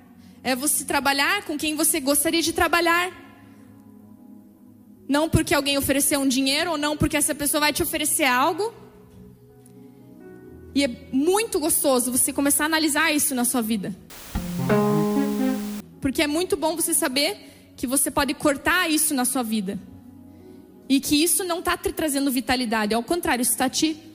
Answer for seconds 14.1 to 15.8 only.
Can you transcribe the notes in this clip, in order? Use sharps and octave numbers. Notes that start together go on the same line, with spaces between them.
F3
C3
C#3 G#3
C#3
D#3
C#4
C4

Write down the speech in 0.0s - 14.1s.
É você trabalhar com quem você gostaria de trabalhar. Não porque alguém ofereceu um dinheiro ou não porque essa pessoa vai te oferecer algo. E é muito gostoso você começar a analisar isso na sua vida.